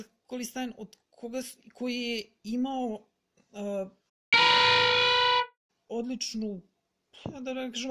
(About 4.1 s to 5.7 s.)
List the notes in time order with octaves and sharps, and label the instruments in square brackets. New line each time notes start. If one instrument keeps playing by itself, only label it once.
[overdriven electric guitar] A#4 B4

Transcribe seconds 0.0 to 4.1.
Kolistajn od koga, koji je imao uh,